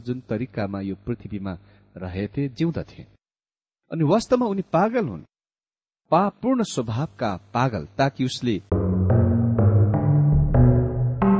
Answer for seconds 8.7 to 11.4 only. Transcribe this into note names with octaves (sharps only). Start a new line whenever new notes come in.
F#2
A#2
G#2
D3
D1
B2
G3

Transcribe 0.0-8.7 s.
जुन तरिकामा यो पृथ्वीमा रहेथे जिउँदथे। अनि वास्तवमा उनी पागल हुन्। पापूर्ण स्वभावका पागल ताकि उसले